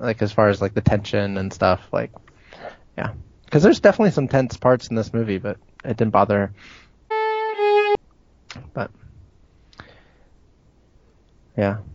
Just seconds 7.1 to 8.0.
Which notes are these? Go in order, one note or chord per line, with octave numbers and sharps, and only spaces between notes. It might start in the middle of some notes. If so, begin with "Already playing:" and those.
Already playing: A4
G#4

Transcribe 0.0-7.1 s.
Like as far as like the tension and stuff. Like, yeah, because there's definitely some tense parts in this movie, but it didn't bother.